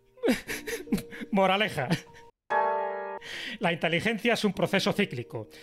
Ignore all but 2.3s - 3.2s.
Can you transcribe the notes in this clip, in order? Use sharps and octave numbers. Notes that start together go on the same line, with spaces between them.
G3 A3 A#4 G#5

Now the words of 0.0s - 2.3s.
Moraleja.